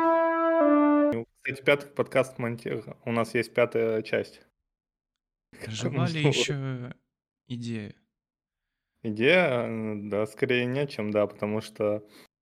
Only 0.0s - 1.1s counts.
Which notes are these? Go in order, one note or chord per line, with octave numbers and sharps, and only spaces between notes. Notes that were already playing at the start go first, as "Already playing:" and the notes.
Already playing: E4
D4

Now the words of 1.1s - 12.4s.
Кстати, пятый подкаст монтир. У нас есть пятая часть. Жива ли еще идея? Идея? Да, скорее не чем, да, потому что...